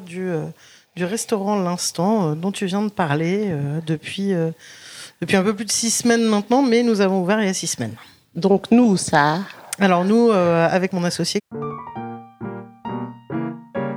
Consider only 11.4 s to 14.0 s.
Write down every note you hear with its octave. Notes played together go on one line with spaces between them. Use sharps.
D3 A#3
D6
C#6
B5
A#5
A#2 A#3 G5
A#2 G3 A#3
B2 G3 A#3 A#5
C#3 E3 A#3
C#3 G3 A#3 C#5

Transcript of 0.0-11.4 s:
du, du restaurant L'Instant dont tu viens de parler depuis, depuis un peu plus de six semaines maintenant, mais nous avons ouvert il y a six semaines. Donc nous, ça Alors nous, avec mon associé